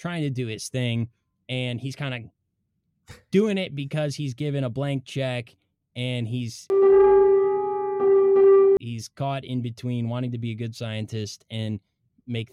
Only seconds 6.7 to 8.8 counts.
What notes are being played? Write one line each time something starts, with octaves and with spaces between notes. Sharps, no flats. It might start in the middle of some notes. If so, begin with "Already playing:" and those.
Already playing: G4
G4
G#4
G4
G4